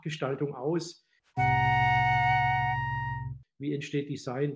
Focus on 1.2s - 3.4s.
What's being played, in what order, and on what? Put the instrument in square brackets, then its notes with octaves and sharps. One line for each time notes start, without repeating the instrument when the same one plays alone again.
[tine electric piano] C2 A2 C3 [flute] F#5 [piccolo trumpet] A#5